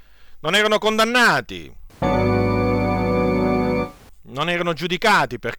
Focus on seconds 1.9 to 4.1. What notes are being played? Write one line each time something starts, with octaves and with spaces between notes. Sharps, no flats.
G#1 F#3 B3 D4 D6 C#7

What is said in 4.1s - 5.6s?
non erano giudicati per